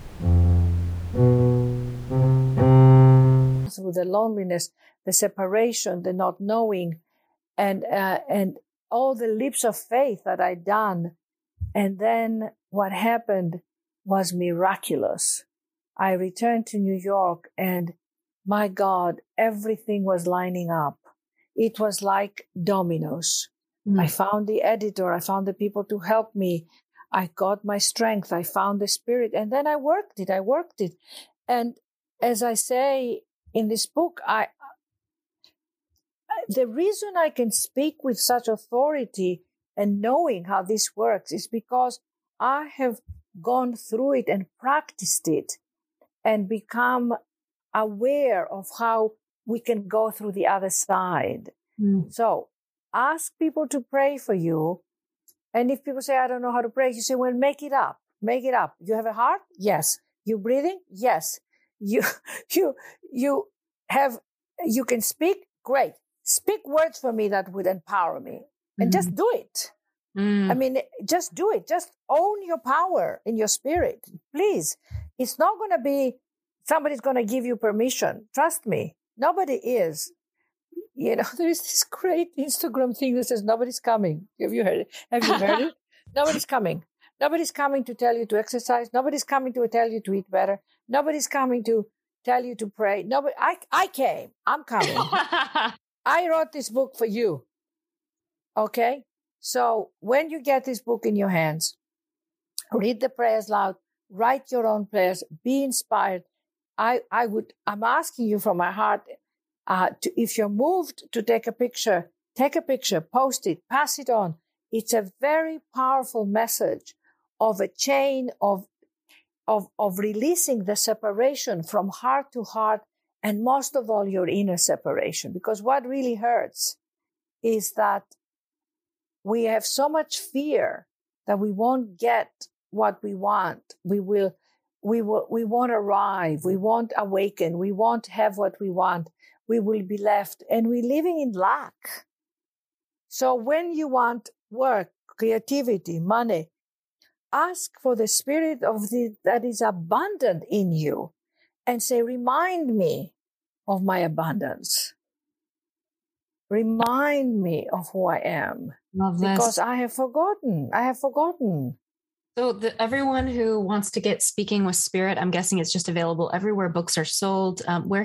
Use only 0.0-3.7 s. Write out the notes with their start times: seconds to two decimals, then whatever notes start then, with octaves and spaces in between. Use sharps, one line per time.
0.21 F2
1.16 B2
2.11 C3
2.58 C3